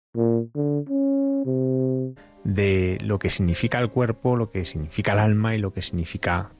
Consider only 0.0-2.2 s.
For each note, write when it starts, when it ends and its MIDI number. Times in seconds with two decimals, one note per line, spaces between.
0.16 0.40 46
0.55 0.79 50
0.89 1.45 61
1.45 2.08 48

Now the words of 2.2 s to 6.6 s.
de lo que significa el cuerpo, lo que significa el alma y lo que significa